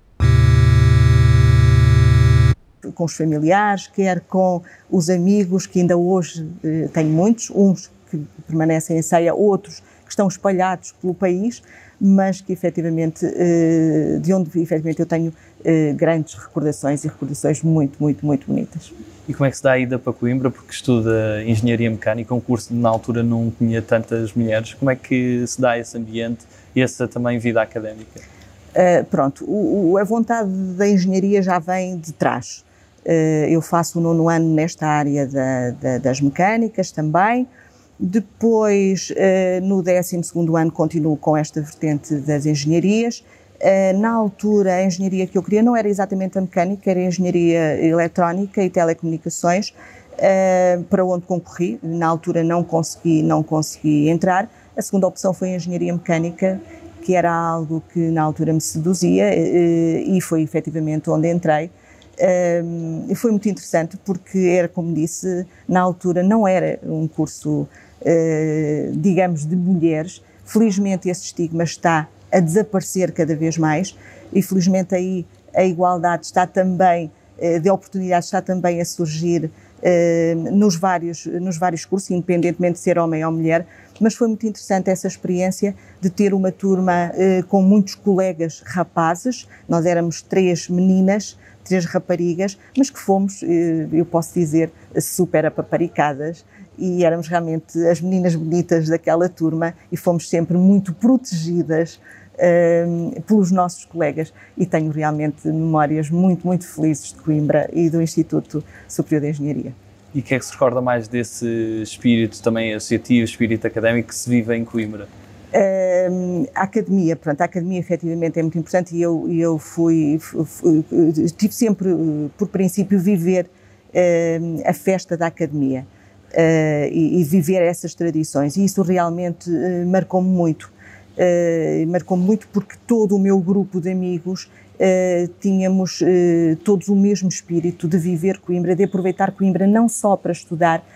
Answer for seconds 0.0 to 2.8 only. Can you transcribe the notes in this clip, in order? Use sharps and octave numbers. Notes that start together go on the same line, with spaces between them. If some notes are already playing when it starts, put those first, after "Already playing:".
D#2 A2 C3